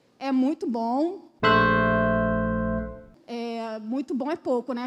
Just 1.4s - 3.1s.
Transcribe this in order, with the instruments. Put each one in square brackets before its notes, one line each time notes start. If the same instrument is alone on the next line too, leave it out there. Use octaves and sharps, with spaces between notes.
[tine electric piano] A#1 A3 C5 E5 F#6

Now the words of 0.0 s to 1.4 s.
é muito bom.